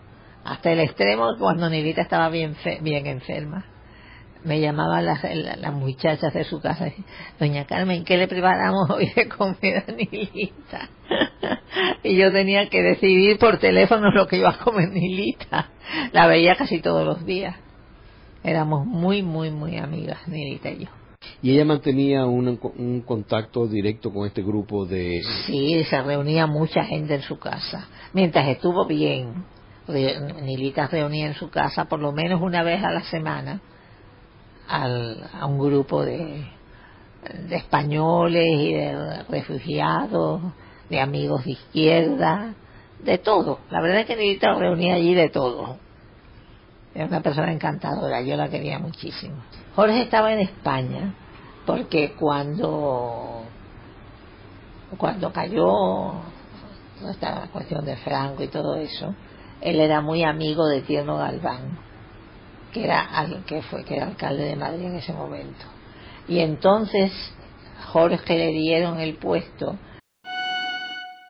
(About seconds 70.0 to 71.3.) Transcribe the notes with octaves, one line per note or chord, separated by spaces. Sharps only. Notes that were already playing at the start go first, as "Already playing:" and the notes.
F#5 F#6